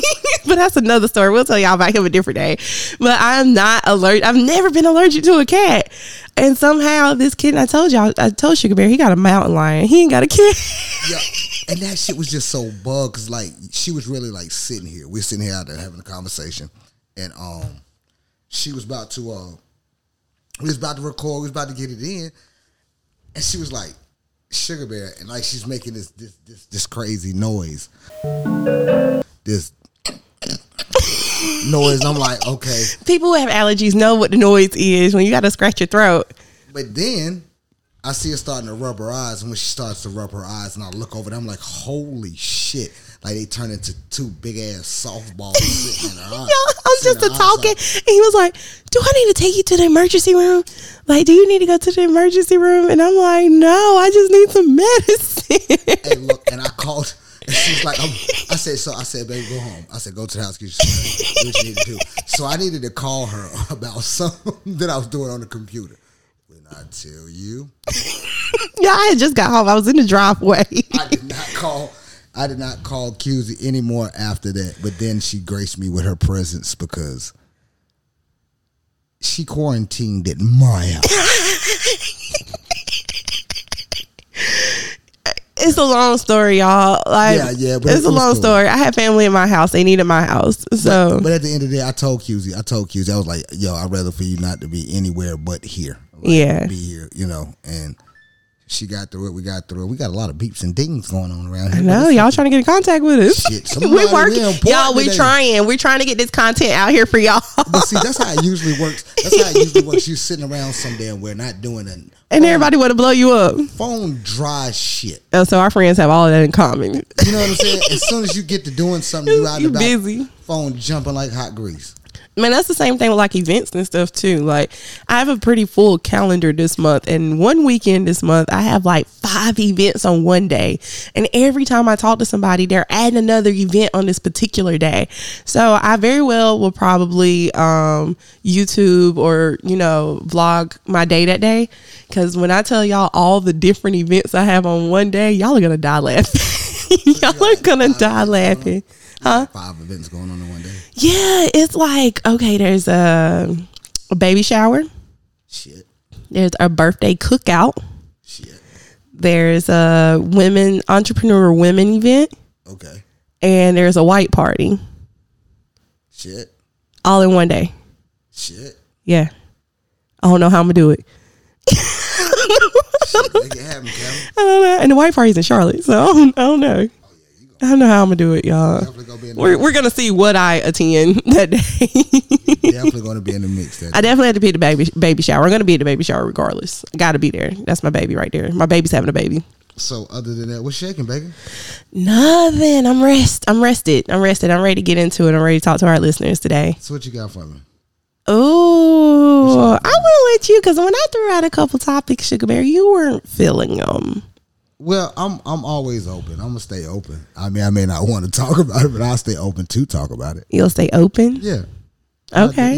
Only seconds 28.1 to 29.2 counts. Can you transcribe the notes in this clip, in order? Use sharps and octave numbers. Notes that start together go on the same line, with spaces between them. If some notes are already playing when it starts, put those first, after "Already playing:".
Already playing: D#5
D3
F3 A3 D4
D3 B4 C#5
F3 A3 C4 C5 D5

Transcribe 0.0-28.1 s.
but that's another story. We'll tell y'all about him a different day. But I'm not allergic. I've never been allergic to a cat. And somehow this kid, I told y'all, I told Sugar Bear, he got a mountain lion. He ain't got a cat. Yeah, and that shit was just so bug because like she was really like sitting here. We're sitting here out there having a conversation, and um, she was about to uh, we was about to record. We was about to get it in, and she was like, "Sugar Bear," and like she's making this this this, this crazy noise,